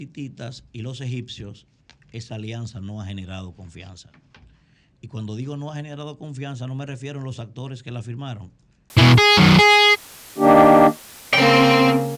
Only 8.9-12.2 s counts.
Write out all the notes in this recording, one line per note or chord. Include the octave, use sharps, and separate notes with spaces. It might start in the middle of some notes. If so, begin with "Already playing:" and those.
B2 E3
G#4
F#2 D#3
G#4
D#3 A#3 D4 G4
C#3 A#3 C4 G5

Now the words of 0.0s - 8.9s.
hititas y los egipcios, esa alianza no ha generado confianza. Y cuando digo no ha generado confianza, no me refiero a los actores que la firmaron,